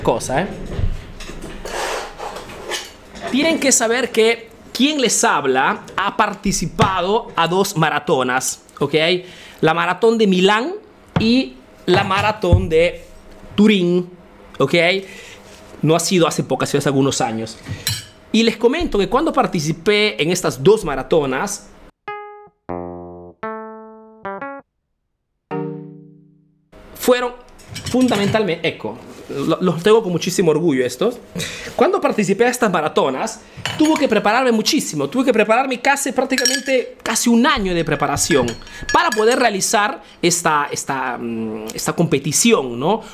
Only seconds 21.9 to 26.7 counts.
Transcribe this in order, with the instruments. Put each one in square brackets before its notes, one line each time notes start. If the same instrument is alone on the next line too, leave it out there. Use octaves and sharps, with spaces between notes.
[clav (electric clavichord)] G#4
F2
A3
G3
C#4
[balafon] D#3 F#3 D4 G4 A#4 F#5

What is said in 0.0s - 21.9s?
cosa. ¿eh? Tienen que saber que quien les habla ha participado a dos maratonas, ¿ok? La maratón de Milán y la maratón de Turín, ¿ok? No ha sido hace pocas, hace algunos años. Y les comento que cuando participé en estas dos maratonas,